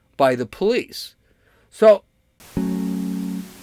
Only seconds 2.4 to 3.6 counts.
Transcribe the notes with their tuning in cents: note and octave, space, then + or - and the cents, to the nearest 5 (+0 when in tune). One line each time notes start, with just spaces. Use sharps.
F#3 +0 A3 +0 C#4 -15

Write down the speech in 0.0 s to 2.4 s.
by the police. So